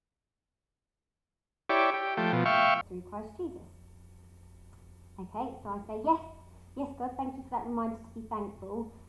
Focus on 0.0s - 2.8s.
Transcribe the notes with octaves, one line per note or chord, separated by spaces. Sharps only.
E4 G4 C#5 D5
G4
F3 A3 G5
B2 F3
E5 F5 G5 C#6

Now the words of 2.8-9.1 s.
through Christ Jesus. Okay, so I say, Yes, yes, God, thank you for that reminder to be thankful.